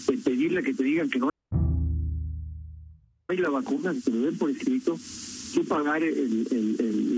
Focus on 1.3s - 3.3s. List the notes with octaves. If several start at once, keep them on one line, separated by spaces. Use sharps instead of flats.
A1 D#2 C3 E3